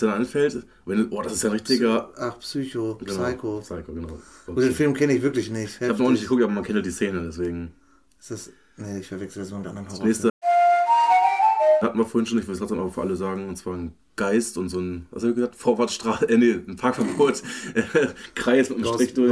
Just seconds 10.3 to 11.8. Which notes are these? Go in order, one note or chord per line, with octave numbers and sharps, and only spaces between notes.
F5
A#5
F#5
G5
A5
D#5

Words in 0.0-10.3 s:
dir dann anfällt? Wenn oh, das ist ja ein richtiger, Ach, Psycho, genau, Psycho. Psycho, genau. Und den Film kenne ich wirklich nicht. Ich habe noch nicht geguckt, aber man kennt ja die Szene, deswegen. Ist das... Nee, ich verwechsel das mit einem anderen Das nächste